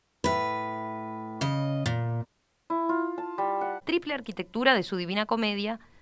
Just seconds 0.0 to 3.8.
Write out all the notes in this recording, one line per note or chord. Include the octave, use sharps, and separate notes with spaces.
A2 B4
C#3 D#5
A#2
E4
F4
A5
G3
F#5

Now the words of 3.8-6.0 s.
triple arquitectura de su divina comedia